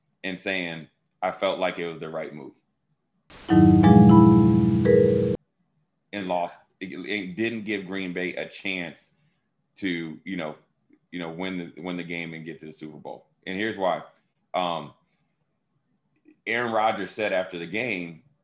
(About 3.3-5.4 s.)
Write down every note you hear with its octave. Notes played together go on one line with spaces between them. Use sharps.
F2 G#2 D#3 F#3 D#4 E4
B2 F3 F#3 G#3 D4 G#4
E4 B5
G#4 A#4 B4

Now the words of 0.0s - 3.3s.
and saying I felt like it was the right move